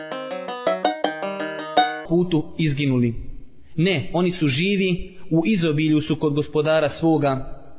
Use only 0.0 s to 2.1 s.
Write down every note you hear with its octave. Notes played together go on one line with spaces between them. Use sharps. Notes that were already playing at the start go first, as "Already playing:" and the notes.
Already playing: D#3
C4
F#3
B3
F#3 E5
D#4 F#5
D#3 G5
G3
D#3
D#4
D#3 F#5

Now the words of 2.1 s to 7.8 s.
putu izginuli Ne, oni su živi, u izobilju su kod gospodara svoga.